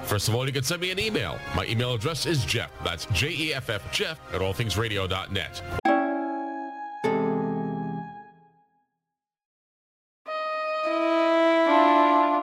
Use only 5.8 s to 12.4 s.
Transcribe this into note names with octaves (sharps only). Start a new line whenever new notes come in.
C#4 E4 D5 G5 G#5
E2 C3 G#3 A4
D#5
E4
D4 F4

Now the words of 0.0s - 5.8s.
First of all, you can send me an email. My email address is Jeff. That's J-E-F-F Jeff at allthingsradio.net.